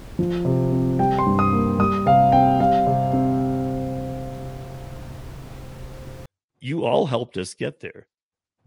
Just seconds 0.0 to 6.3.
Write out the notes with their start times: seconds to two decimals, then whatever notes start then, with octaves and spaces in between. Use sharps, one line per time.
0.19 F3
0.45 C3
0.72 C4
0.99 G3 G5
1.19 C6
1.26 G2
1.39 D#6
1.52 A#3
1.79 G3 D#6
2.06 C3 F5
2.32 C4 G5
2.60 G3 F5
2.87 C3
3.13 C4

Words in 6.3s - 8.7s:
You all helped us get there.